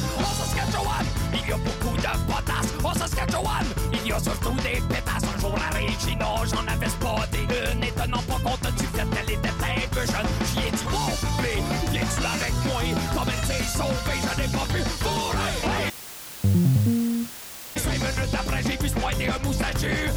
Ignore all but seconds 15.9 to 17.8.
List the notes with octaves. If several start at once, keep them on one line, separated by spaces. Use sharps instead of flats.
G2
F3
C3
G#2
A#3